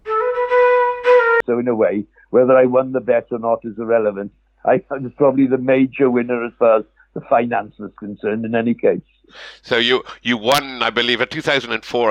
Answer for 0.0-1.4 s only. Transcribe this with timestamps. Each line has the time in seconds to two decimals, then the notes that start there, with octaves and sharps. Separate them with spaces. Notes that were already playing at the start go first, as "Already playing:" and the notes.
0.06 A4
0.20 B4
0.34 B4
0.48 B4
1.05 B4
1.19 A#4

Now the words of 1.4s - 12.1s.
So in a way, whether I won the bet or not is irrelevant. I was probably the major winner as far as the finance was concerned in any case. So you you won, I believe, in 2004.